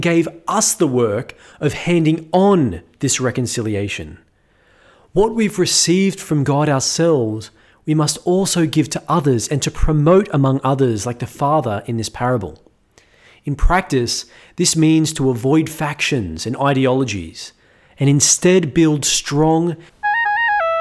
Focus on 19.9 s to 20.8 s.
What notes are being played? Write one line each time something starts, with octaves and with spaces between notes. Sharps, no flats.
G#5
A#5
G#5
A#5
G#5
E5